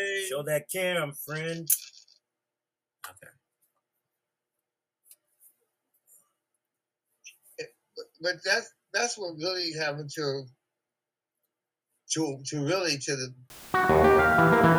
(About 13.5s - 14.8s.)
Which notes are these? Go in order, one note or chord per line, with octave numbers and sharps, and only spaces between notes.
F#4
D#2
G4
F5
E3
A#3
E3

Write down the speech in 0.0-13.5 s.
show that cam, friend. Okay. But, but that's that's what really happened to to to really to the